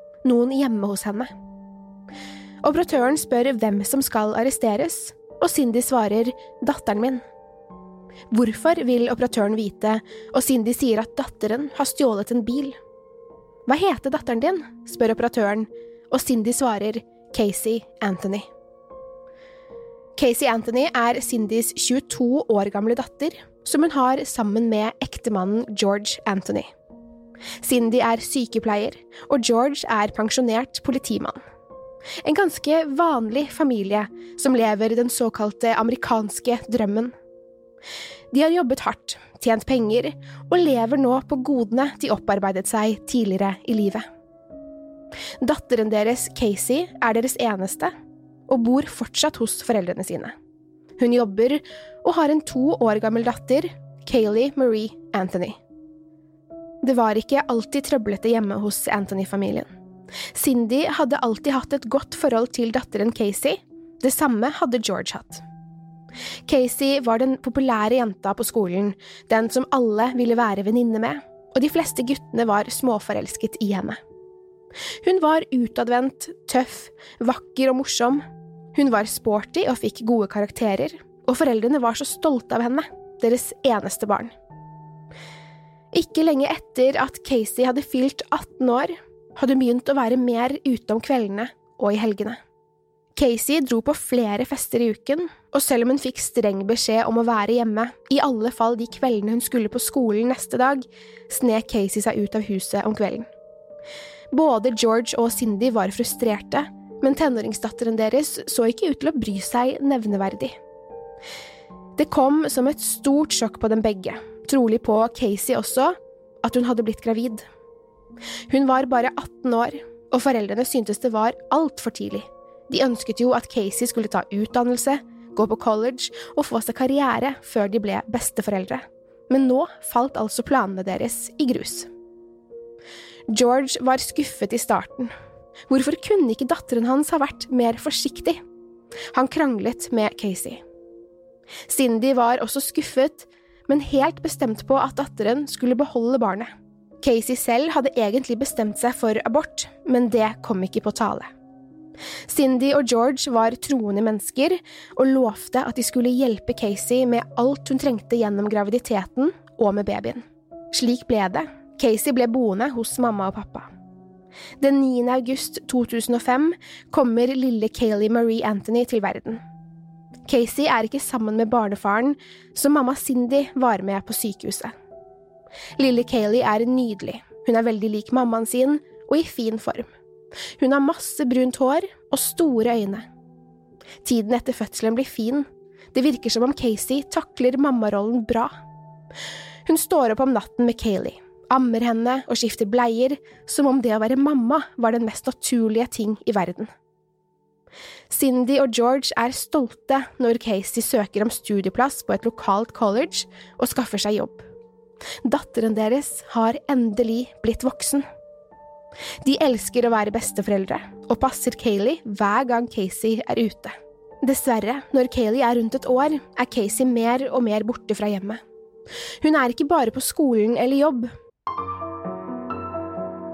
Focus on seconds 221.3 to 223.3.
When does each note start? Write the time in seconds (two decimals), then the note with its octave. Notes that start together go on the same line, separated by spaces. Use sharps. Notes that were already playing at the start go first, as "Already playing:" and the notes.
221.47 C6
221.57 F#2 D6
221.81 E4
222.05 F#3
222.28 B3
222.50 F#2 E6
222.74 E4
222.97 F#3